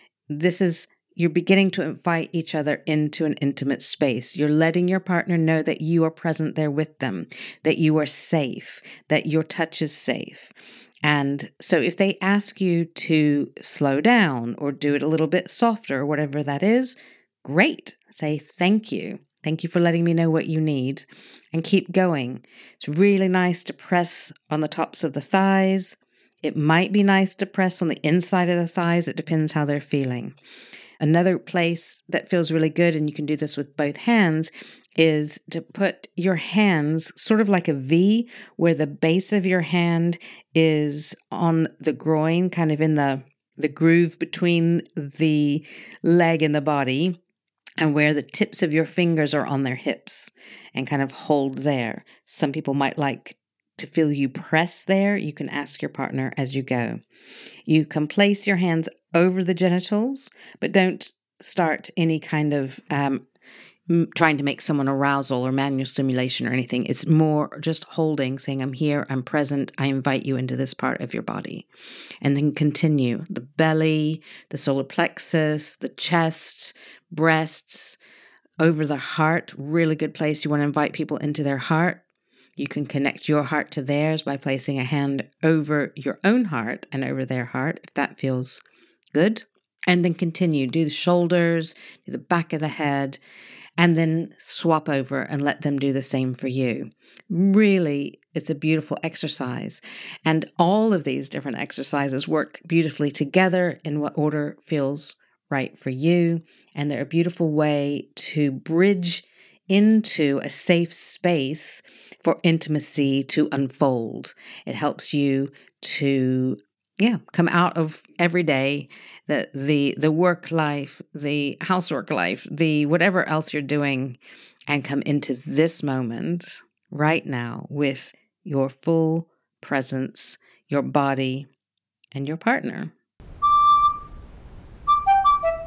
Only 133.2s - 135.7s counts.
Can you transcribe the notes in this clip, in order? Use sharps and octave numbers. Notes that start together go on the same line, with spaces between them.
D6
D6
G5
D6
E5